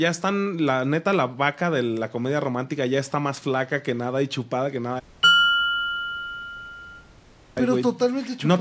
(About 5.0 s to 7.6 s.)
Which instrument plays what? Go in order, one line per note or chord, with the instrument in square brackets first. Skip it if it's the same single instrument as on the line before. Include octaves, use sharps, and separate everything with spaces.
[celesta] F6 F#7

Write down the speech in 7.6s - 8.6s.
Pero totalmente No chupada.